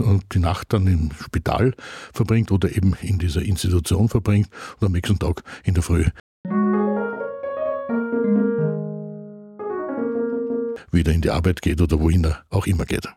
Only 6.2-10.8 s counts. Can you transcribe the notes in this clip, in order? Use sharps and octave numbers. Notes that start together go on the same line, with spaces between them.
F#3
G#3 F#4
F#4
G#4
C#5
A#4
A#4
C#5
C#5
D#5
C#5
A#3 A#4
A#3
G#3
A#3
D#3 G#3
G#4
F#4
D#4
C#4
A#3
A#3
A#3
A#3